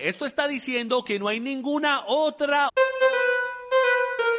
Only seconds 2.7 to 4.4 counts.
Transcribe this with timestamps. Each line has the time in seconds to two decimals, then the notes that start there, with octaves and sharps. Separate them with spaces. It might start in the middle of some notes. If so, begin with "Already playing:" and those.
2.77 C5
3.01 C5
3.13 B4
3.72 C5
3.83 B4
4.19 A#4